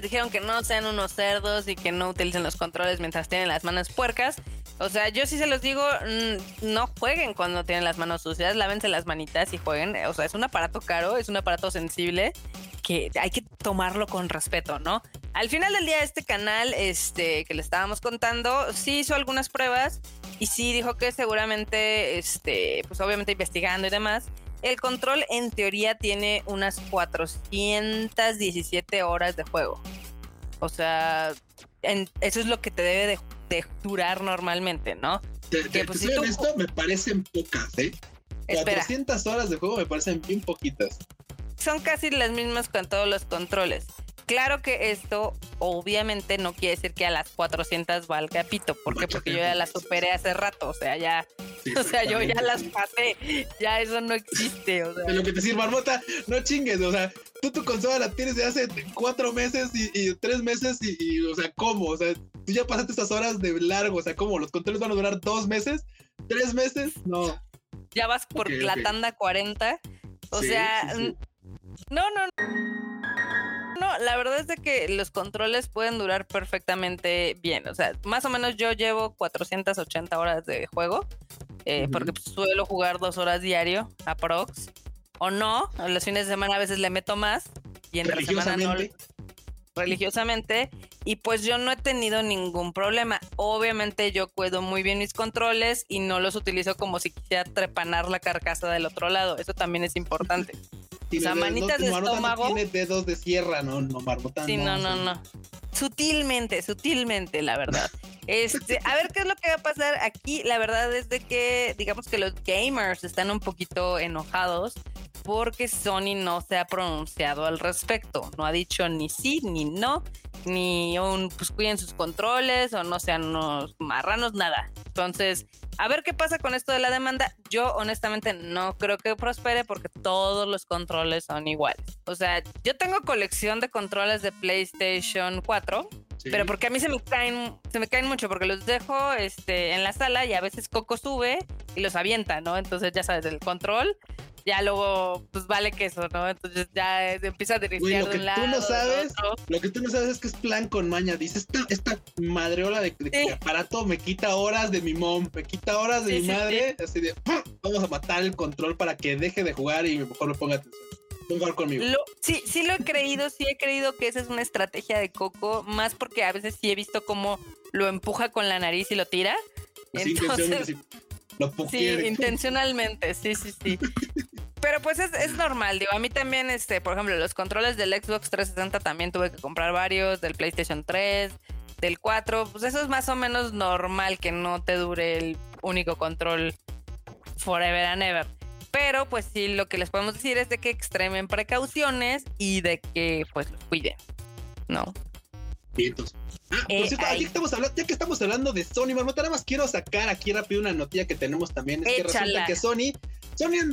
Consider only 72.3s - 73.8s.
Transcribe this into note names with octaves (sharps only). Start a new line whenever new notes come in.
A#2 G#3 C4 A#6
G#6
A#6
G#6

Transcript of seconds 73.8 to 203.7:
no. La verdad es de que los controles pueden durar perfectamente bien. O sea, más o menos yo llevo 480 horas de juego. Eh, porque suelo jugar dos horas diario a Prox. O no, los fines de semana a veces le meto más. Y entre semana no. Religiosamente. Y pues yo no he tenido ningún problema. Obviamente yo cuido muy bien mis controles y no los utilizo como si quisiera trepanar la carcasa del otro lado. Eso también es importante tiene manitas de estómago. tiene dedos de sierra, no, no, Marmota. Sí, no, no, no. Sutilmente, sutilmente, la verdad. Este, a ver qué es lo que va a pasar aquí. La verdad es de que, digamos que los gamers están un poquito enojados porque Sony no se ha pronunciado al respecto. No ha dicho ni sí ni no, ni un pues cuiden sus controles o no sean unos marranos, nada. Entonces, a ver qué pasa con esto de la demanda. Yo honestamente no creo que prospere porque todos los controles son iguales. O sea, yo tengo colección de controles de PlayStation 4. Pero porque a mí se me caen, se me caen mucho, porque los dejo este, en la sala y a veces Coco sube y los avienta, ¿no? Entonces ya sabes, el control ya luego pues vale queso, ¿no? Entonces ya empieza a dirigir lo que tú no sabes, lo que tú no sabes es que es plan con maña. Dice, esta, esta madreola de, de aparato me quita horas de mi mom, me quita horas de mi madre, así de, vamos a matar el control para que deje de jugar y mejor lo ponga atención. Jugar conmigo. sí, sí lo he creído, sí he creído que esa es una estrategia de Coco, más porque a veces sí he visto cómo lo empuja con la nariz y lo tira. Entonces, Sí, intencionalmente, sí, sí, sí. Pero pues es, normal, digo, a mí también, este, por ejemplo, los controles del Xbox 360 también tuve que comprar varios, del PlayStation 3, del 4, pues eso es más o menos normal que no te dure el único control forever and ever. Pero pues sí, lo que les podemos decir es de que extremen precauciones y de que pues los cuiden, ¿no? Ah, por cierto, eh, estamos hablando, ya que estamos hablando de Sony, Marmota, nada más quiero sacar aquí rápido una noticia que tenemos también. Es que resulta que Sony, Sony